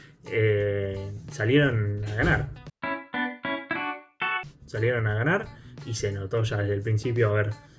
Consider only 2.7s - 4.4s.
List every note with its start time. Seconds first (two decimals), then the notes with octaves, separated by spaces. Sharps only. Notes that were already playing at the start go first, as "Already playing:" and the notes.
2.83 C#4 E4
3.14 B3 D4
3.45 C#4 E4
3.71 E4
3.75 D4 F#4
4.22 F#4 A4